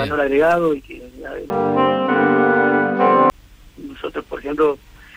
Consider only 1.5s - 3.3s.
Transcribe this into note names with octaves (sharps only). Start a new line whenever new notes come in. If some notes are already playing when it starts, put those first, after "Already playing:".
Already playing: G2 D3 G3 A#3
C4
G2 D3 G3 A#3 B3
F2 D3 G3 B3 C4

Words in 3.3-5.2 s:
nosotros, por ejemplo,